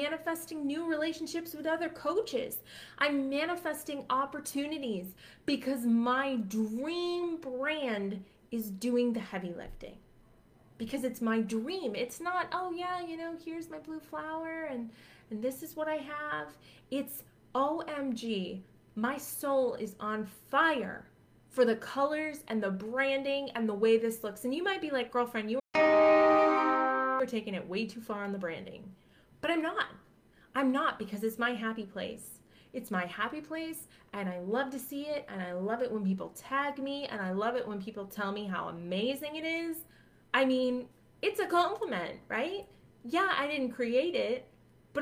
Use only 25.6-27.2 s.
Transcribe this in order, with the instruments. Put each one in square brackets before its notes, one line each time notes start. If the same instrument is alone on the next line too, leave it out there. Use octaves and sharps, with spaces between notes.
[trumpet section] G#3 D#5 [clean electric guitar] D#4 [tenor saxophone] G4
[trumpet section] C4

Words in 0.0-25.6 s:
manifesting new relationships with other coaches. I'm manifesting opportunities because my dream brand is doing the heavy lifting. Because it's my dream. It's not, oh yeah, you know, here's my blue flower and and this is what I have. It's OMG, my soul is on fire for the colors and the branding and the way this looks. And you might be like, girlfriend, you